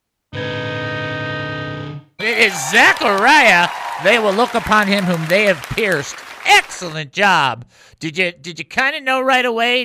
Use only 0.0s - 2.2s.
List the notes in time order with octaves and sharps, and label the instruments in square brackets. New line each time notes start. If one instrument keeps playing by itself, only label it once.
[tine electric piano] G#2 B4 G#6 [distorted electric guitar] D3 C4 [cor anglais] D#4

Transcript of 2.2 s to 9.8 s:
It is Zechariah. They will look upon him whom they have pierced. Excellent job. Did you did you kind of know right away?